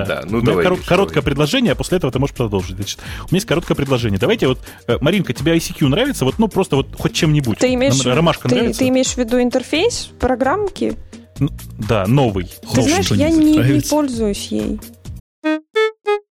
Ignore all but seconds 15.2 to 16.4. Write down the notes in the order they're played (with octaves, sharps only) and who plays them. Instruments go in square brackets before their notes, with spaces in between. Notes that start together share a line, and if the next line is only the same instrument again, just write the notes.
[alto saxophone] D#4
A4
G#4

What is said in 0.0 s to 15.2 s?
Да, ну у меня давай. Гриша, короткое давай. предложение, а после этого ты можешь продолжить. Значит, у меня есть короткое предложение. Давайте вот, э, Маринка, тебе ICQ нравится? Вот, ну, просто вот хоть чем-нибудь. Ты имеешь, Ромашка ты, нравится? ты имеешь в виду интерфейс программки? Ну, Да, новый. Ты Хоть знаешь, я не, не пользуюсь ей.